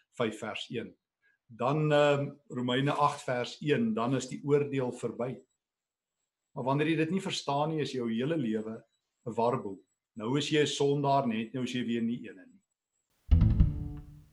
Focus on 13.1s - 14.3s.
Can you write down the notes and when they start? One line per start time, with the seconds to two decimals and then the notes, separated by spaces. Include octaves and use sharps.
13.31 E2
13.41 A2
13.50 F2
13.60 D3